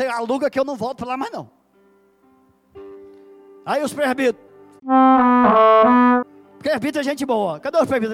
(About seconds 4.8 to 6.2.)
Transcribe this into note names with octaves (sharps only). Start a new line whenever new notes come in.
C4
B3
G#3
A3
B3